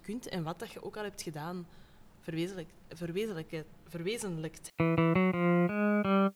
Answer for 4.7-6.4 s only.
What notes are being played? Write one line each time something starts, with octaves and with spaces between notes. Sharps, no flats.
E3
E3
F#3
F3
G#3
G3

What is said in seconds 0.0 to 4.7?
kunt en wat dat je ook al hebt gedaan, verwezenlijk, verwezenlijk, verwezenlijkt